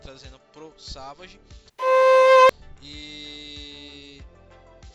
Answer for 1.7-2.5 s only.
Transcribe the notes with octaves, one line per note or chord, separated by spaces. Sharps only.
C5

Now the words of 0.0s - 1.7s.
trazendo pro Savage.